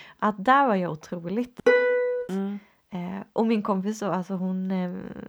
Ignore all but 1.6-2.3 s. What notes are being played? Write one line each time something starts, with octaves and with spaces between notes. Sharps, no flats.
B4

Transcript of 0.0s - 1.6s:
Att där var jag otroligt.